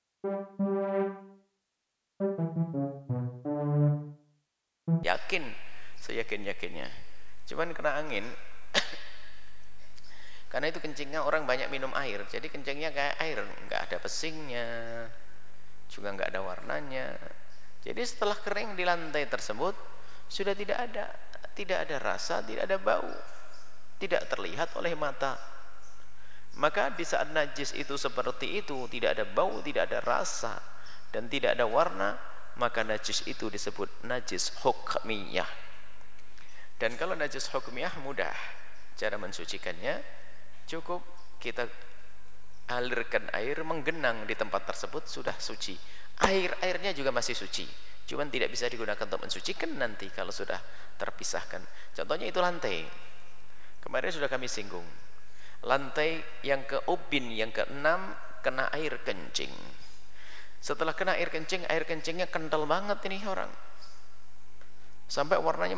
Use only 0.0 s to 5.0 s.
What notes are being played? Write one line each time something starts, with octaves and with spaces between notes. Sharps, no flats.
G3
G3
G3
E3
E3
C#3
B2
D3
E3